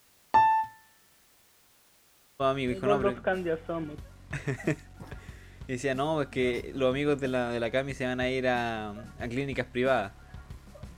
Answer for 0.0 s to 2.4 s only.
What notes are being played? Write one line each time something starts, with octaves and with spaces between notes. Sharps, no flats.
A5